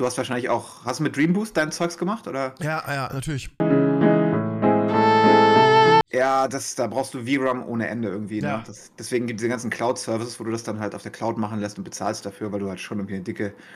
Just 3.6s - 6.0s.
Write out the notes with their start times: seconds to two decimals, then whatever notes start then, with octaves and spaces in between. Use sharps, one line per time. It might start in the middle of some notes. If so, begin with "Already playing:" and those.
Already playing: C#3 E3 G#3 D#4
3.70 C#3
4.01 E3 G#3 D#4
4.32 A2
4.62 G#3 C4 E4 G#4
4.93 A2 A4
5.24 G#3 C4 E4 G#4
5.56 C3
5.85 E3